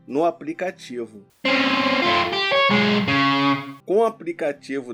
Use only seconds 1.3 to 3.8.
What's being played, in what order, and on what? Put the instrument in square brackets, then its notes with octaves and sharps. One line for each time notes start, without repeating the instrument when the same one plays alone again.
[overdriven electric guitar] C4 C#4
A3 F4
G4
C#5
B1 G#3
C#3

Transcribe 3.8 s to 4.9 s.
Com o aplicativo